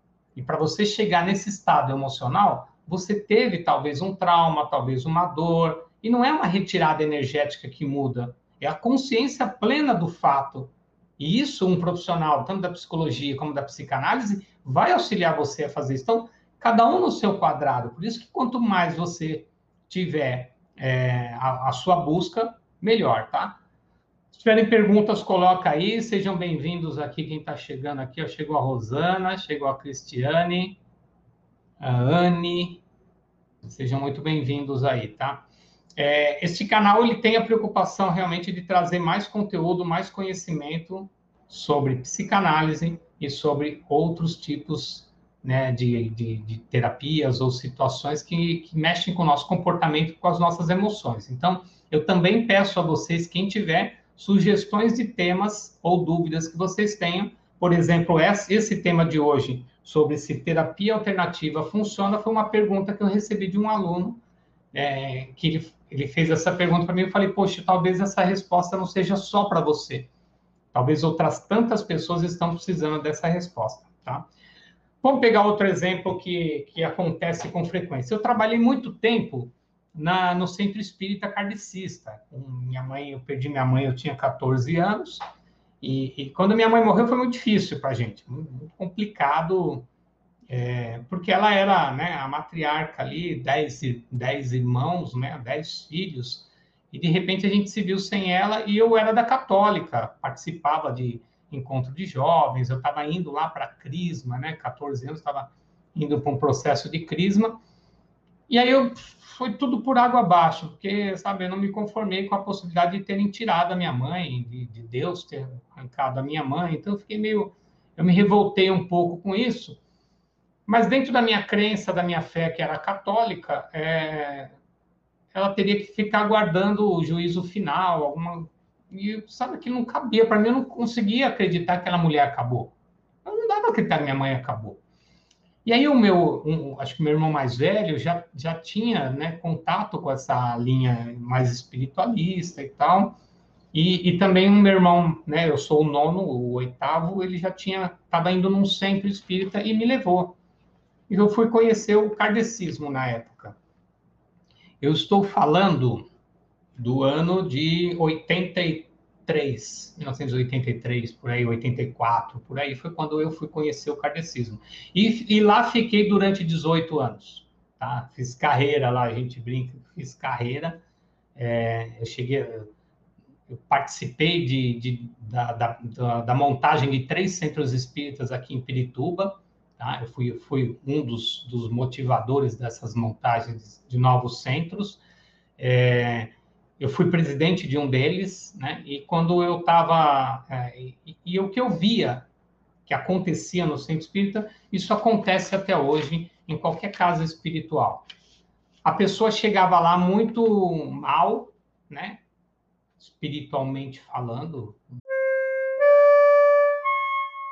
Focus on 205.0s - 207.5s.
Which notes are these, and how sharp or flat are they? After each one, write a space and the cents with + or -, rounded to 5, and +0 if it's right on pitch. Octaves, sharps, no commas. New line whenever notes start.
C5 +25
D5 -25
C#6 -35